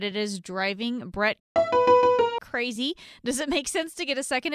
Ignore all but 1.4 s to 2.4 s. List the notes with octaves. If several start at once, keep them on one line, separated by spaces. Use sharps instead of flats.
E5
B4
B4
B4
A#4